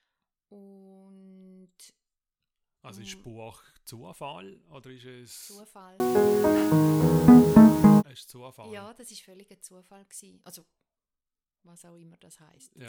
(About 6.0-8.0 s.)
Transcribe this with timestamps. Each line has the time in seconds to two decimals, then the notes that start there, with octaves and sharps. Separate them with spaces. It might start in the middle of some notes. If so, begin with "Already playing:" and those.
Already playing: B3 F#4
6.15 G#3
6.44 D#4
6.71 D#3
7.00 E2
7.28 G#3 B3
7.56 A3 D#4
7.84 D#3 G#3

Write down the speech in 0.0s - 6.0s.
Und Also ist Mm. Buch Zufall oder ist es Zufall.